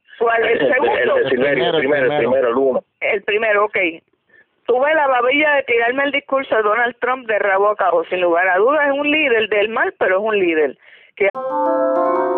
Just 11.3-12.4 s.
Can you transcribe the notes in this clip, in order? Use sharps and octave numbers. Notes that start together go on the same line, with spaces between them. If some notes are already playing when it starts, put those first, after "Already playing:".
C4
D4
E4
F4
F#4
D#4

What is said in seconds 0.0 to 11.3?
¿Cuál? El segundo. El, Silverio, el primero, el primero, el uno. El primero, ok. Tuve la babilla de tirarme el discurso de Donald Trump de rabo a cabo. Sin lugar a dudas, es un líder del mal, pero es un líder que